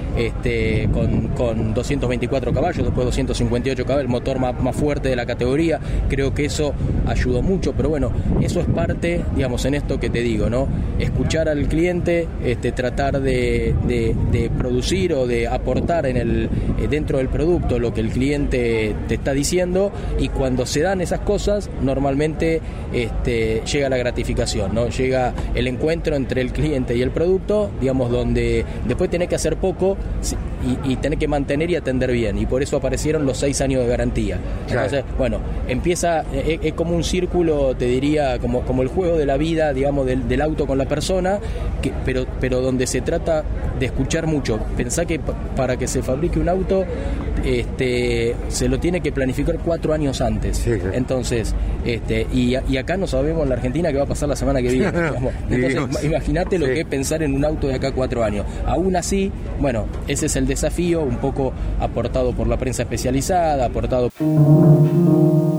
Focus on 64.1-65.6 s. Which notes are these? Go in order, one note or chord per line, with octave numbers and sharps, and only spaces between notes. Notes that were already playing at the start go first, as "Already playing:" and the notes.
D#3
D3
D#3
F3
D3
F3
D#3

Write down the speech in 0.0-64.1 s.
este, con, con 224 caballos, después 258 caballos, el motor más, más fuerte de la categoría. Creo que eso ayudó mucho, pero bueno, eso es parte, digamos, en esto que te digo, ¿no? Escuchar al cliente, este, tratar de, de- de producir o de aportar en el, eh, dentro del producto lo que el cliente te está diciendo y cuando se dan esas cosas, normalmente este, llega la gratificación, ¿no? Llega el encuentro entre el cliente y el producto, digamos, donde después tenés que hacer poco y, y tenés que mantener y atender bien. Y por eso aparecieron los seis años de garantía. Entonces, bueno, empieza, eh, es, es como un círculo, te diría, como, como el juego de la vida, digamos, del, del auto con la persona, que, pero, pero donde se trata de escuchar mucho. Pensá que pa- para que se fabrique un auto, este, se lo tiene que planificar cuatro años antes. Entonces, este, y, y acá no sabemos en la Argentina qué va a pasar la semana que viene. digamos. Entonces, imagínate lo que es pensar en un auto de acá cuatro años. Aún así, bueno, ese es el desafío, un poco aportado por la prensa especializada, aportado